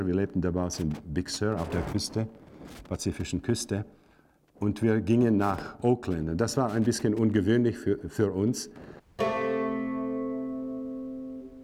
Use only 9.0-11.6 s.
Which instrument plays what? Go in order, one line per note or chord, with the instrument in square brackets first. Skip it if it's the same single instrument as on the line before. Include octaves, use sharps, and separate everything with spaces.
[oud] C3 A3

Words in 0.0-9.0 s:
Wir lebten damals in Big Sur auf der Küste, pazifischen Küste. Und wir gingen nach Oakland. Das war ein bisschen ungewöhnlich für, für uns.